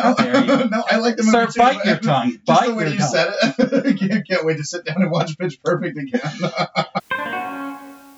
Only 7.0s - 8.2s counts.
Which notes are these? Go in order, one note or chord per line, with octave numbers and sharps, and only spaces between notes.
C5
D4
A#3
F#4
C#4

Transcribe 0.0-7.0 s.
How dare you. no, I like the movie Sir, too. bite your tongue. Just Bite the way your you tongue. said it. can't, can't wait to sit down and watch Pitch Perfect again.